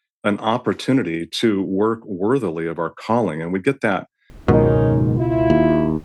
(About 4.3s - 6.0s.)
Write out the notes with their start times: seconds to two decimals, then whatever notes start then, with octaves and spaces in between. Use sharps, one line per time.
4.48 F#1 C#2 G#2 B2 D#3 C#4 D#4 A#4
5.17 E4 F4
5.50 D#2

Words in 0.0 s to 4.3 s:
an opportunity to work worthily of our calling, and we get that